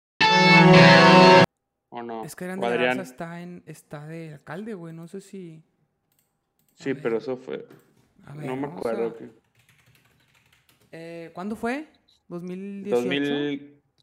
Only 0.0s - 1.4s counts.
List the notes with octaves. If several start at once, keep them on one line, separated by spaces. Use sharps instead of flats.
E3 F#3 A4 C#5
C3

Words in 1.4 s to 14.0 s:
¿O no? Es que Adrián de la Garza está, en, está de alcalde, güey. No sé si. sí, pero eso fue. no me acuerdo. Eh, ¿Cuándo fue? ¿2018?